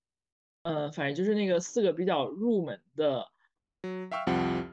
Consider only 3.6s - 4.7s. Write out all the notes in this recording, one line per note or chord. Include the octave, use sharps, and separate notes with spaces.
F#3
E5 F5 G5 C#6 E6 F6
C2 F2 F3 G4 F#5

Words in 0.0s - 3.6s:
嗯，反正就是那个四个比较入门的